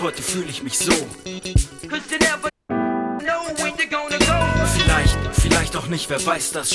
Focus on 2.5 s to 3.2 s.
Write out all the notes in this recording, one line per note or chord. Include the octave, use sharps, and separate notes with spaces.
A2 G3 B3 E4 G4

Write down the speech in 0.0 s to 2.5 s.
heute fühle ich mich so.